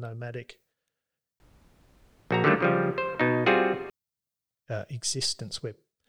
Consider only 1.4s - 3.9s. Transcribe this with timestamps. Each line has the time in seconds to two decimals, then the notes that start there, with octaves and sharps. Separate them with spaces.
2.31 A#1 F#4 A#5
2.44 D3 D#3 F#3 G3 A3 A#3
2.60 C#3 F3 G3
2.98 C5
3.20 B2 D#4
3.46 G3 C4 F4 F#4 G#4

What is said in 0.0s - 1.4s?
nomadic